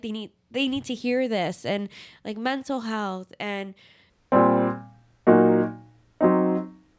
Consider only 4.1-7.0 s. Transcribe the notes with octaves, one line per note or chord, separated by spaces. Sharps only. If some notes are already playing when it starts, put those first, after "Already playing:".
A#2 G3 C4
A#2 F#3 A#3 D#4 F#4
F#3 C4 D#4